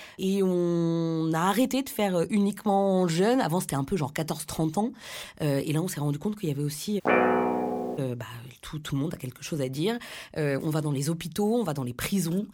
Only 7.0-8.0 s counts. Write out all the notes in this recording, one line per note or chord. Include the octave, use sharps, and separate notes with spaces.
B1 G#2 F#3 D5